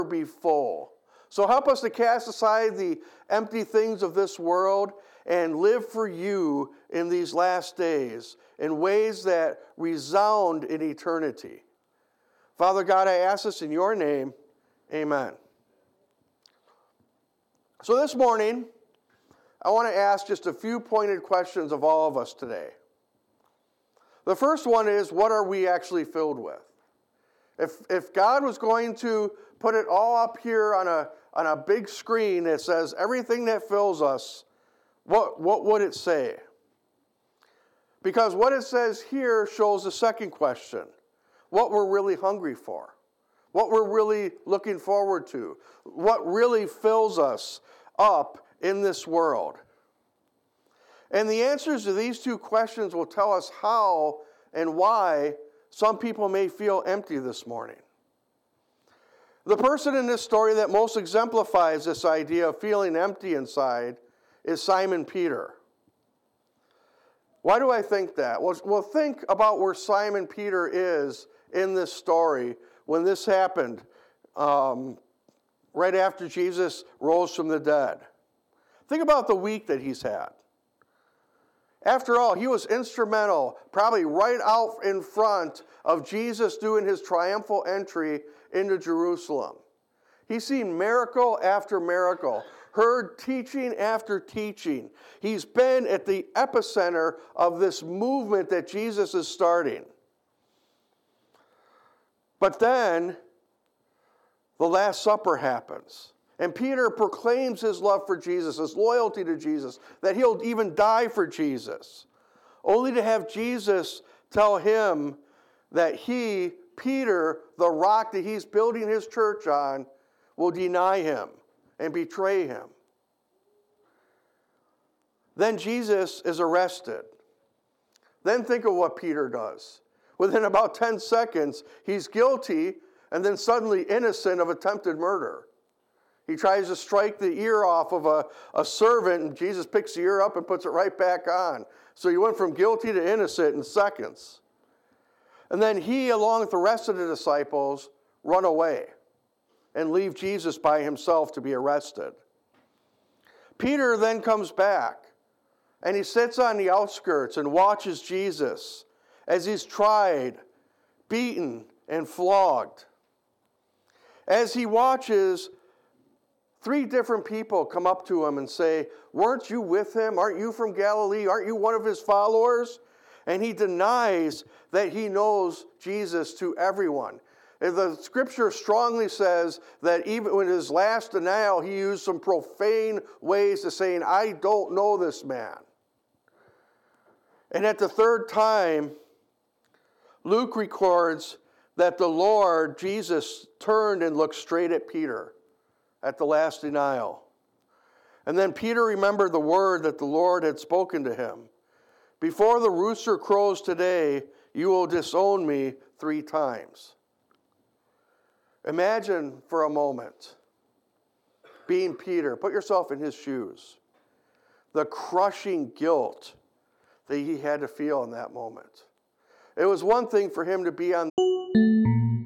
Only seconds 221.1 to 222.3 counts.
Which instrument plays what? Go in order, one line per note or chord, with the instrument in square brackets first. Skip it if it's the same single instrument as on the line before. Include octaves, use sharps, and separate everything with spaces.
[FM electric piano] F#4
A3
A#2